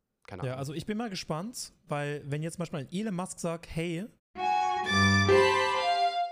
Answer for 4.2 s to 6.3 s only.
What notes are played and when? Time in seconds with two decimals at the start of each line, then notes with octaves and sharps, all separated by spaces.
4.37 F#4 G#5
4.84 G2 D6 A6
5.29 G4 C5 A5 B5
5.76 F5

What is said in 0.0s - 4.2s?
Keine Ahnung. Ja, also ich bin mal gespannt, weil wenn jetzt manchmal Elon Musk sagt, hey,